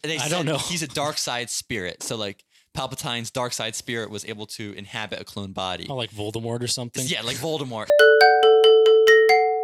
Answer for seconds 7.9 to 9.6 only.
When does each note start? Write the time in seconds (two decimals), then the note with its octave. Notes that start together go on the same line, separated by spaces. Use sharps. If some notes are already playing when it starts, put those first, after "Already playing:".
Already playing: D5
7.99 A4 F#6
8.21 F#5 G6
8.43 A4
8.64 A4
8.86 A4
9.07 A4 A#6
9.29 F#5 C7